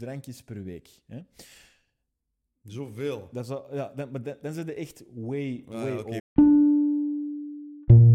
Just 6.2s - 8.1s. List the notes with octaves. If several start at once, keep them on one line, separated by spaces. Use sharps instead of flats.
D4
A#2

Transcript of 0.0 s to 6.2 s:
drankjes per week. Hè? Zoveel. Dat is ja, dan, dan, dan zijn ze echt way, Ah, way oké, over.